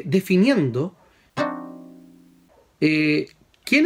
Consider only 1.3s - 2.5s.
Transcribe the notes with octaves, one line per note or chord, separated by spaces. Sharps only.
F3 C4 D4 D#4 F#4